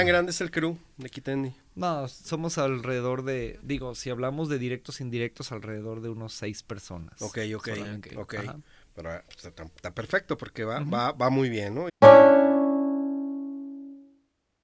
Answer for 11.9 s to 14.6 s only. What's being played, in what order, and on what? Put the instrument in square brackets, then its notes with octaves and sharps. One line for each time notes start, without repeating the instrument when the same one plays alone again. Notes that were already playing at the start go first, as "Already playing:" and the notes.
[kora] C#4 D4 E4 C#5